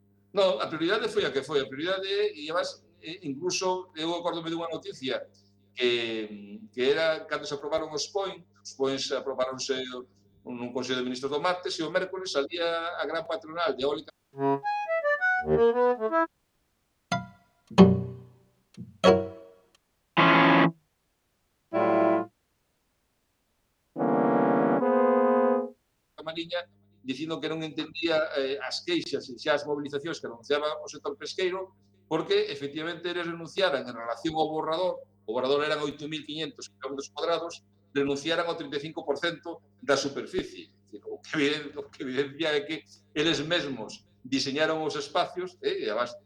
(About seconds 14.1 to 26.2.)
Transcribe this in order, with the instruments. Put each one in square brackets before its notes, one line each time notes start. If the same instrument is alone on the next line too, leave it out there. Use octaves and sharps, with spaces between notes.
[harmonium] C#3
G#5
E5
D5
F#5
D#2
A#3
B3
A3
E4
[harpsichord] F5 B5
B1 F#2 G3 F#4
E4 F#4 A#4 C#5 E5
[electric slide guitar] E3 F3 C#4
[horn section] A2 F#3 G3 E4 F4
[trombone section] D3 E3 G3 A#3 B3 C#4
A#3 B3 G#4 B4 C5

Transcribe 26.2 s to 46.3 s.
Mariña dicindo que non entendía eh, as queixas e xa as mobilizacións que anunciaba o sector pesqueiro porque efectivamente eles renunciaran en relación ao borrador, o borrador eran 8.500 km cuadrados, renunciaran ao 35% da superficie. Decir, o, que o que evidencia é que eles mesmos diseñaron os espacios eh, e además